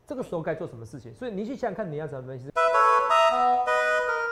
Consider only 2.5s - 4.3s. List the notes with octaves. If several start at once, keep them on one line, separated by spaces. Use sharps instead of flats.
B4 E5
A4 B4 C#5
E5 A#5 D#6
B3
B4 D#5
A#4